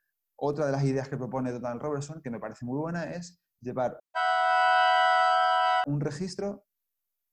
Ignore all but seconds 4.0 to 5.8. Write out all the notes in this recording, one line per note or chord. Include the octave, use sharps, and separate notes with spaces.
E5 F#5 B5 G6